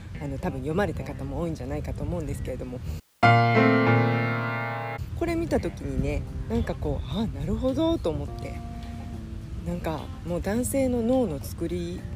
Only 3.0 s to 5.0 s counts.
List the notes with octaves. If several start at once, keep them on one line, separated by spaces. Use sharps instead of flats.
A#2 F5
A3 C4
A#2